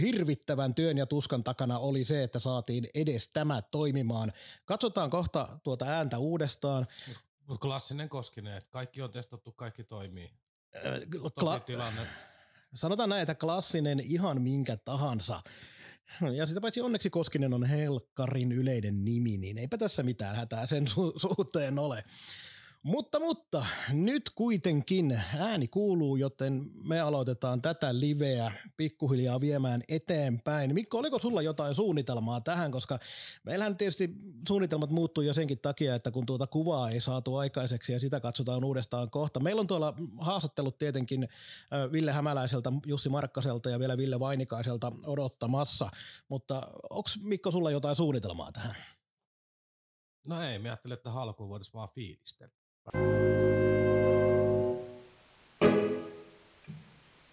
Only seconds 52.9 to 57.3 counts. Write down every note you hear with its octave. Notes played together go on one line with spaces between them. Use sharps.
G#1 B2 C5
E2 C3 G#3 G#4 B4